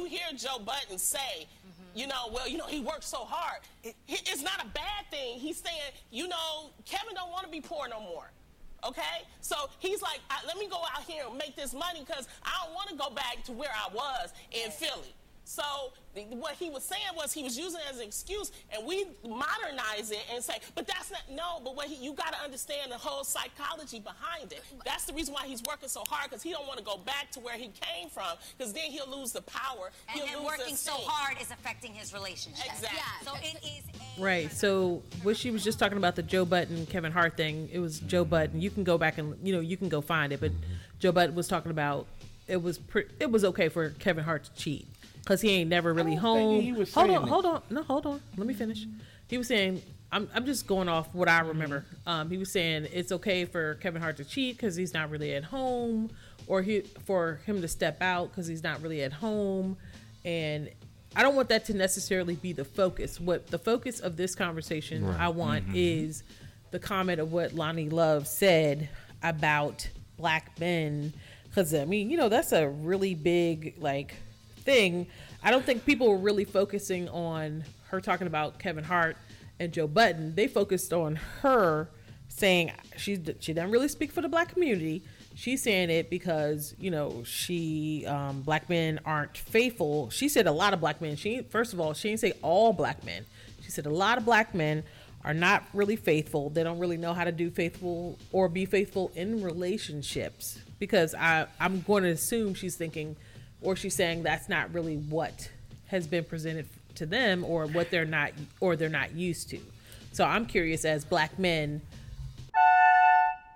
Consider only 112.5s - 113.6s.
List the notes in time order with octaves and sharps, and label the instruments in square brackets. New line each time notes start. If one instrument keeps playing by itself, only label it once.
[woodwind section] F#5 A5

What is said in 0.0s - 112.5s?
hear Joe Budden say, you know, well, you know, he worked so hard. It, it's not a bad thing. He's saying, you know, Kevin don't want to be poor no more. Okay, so he's like, I, let me go out here and make this money because I don't want to go back to where I was in Philly. So the, what he was saying was he was using it as an excuse, and we modernize it and say, but that's not no. But what he, you got to understand the whole psychology behind it. That's the reason why he's working so hard because he don't want to go back to where he came from because then he'll lose the power. And he'll him lose working so hard is affecting his relationship. Exactly. So it is Right. So what she was just talking about the Joe Budden Kevin Hart thing. It was Joe Budden. You can go back and you know you can go find it. But Joe Budden was talking about it was pre- it was okay for Kevin Hart to cheat because he ain't never really home. think he was hold on, hold on, no, hold on. Let me finish. He was saying. I'm, I'm just going off what I remember. Um, he was saying it's okay for Kevin Hart to cheat because he's not really at home, or he for him to step out because he's not really at home, and I don't want that to necessarily be the focus. What the focus of this conversation Right. I want Mhm. is the comment of what Loni Love said about black men. Because, I mean, you know, that's a really big, like, thing. I don't think people were really focusing on her talking about Kevin Hart and Joe Budden. They focused on her saying she she doesn't really speak for the black community. She's saying it because you know she um, black men aren't faithful. She said a lot of black men. She first of all she didn't say all black men. She said a lot of black men are not really faithful. They don't really know how to do faithful or be faithful in relationships because I I'm going to assume she's thinking or she's saying that's not really what has been presented to them or what they're not or they're not used to. So I'm curious as black men